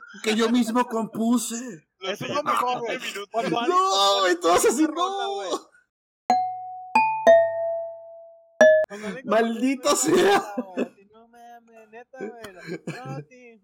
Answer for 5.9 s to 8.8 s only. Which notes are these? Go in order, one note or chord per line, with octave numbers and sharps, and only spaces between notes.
F#5
A5
E5
D#5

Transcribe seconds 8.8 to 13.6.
Maldito sea. No mames, neta, güey. No, sí.